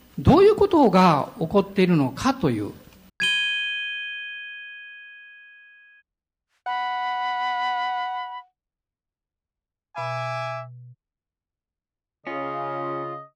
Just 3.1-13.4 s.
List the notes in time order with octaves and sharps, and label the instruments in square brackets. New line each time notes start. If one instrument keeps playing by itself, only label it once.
[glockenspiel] G#6 D#7 G7
[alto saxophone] F#5 [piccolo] B5
[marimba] B2 B5 [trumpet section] E5 G#5 D6
[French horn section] C#3 [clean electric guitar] C#4 [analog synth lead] F4 [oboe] D#5